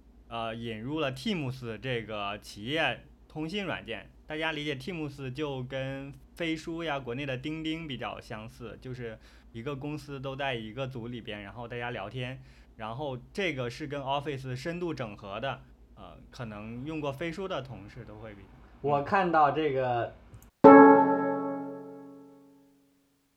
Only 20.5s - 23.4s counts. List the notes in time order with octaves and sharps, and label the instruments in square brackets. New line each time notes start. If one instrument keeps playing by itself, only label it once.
[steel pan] C#4 A4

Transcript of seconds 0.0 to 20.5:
呃引入了 Teams 这个企业通信软件。大家理解 Teams 就跟飞书呀、国内的钉钉比较相似，就是 一个公司都在一个组里边，然后大家聊天。然后这个是跟 Office 深度整合的，呃，可能用过飞书的同事都会比我看到这个